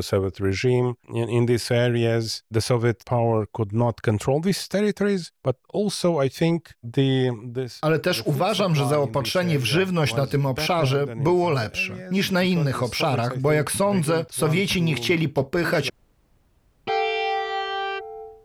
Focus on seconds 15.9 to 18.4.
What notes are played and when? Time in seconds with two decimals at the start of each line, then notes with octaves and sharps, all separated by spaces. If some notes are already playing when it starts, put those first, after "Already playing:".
16.88 G4 A4 F5 G5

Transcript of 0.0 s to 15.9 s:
Soviet regime in, in these areas, the Soviet power could not control these territories, but also I think the, this, Ale też uważam, że zaopatrzenie w żywność na tym obszarze było lepsze niż na innych obszarach, bo jak sądzę, Sowieci nie chcieli popychać